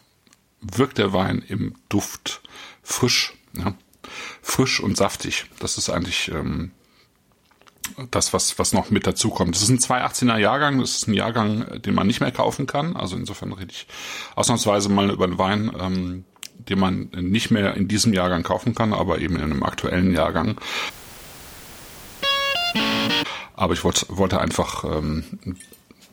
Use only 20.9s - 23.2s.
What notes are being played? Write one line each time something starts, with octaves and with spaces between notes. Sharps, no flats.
C#5
F5
A3 C#4
D4 A#4